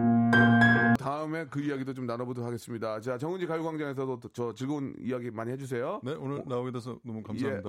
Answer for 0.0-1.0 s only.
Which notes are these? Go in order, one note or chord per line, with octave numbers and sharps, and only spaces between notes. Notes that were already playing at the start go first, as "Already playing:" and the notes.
Already playing: A#2
A#2 G6
G#6
A#2